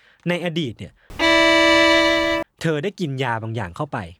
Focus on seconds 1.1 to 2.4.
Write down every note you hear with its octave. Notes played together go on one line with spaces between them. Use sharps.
E4 D5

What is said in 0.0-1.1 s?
ในอดีตเนี่ย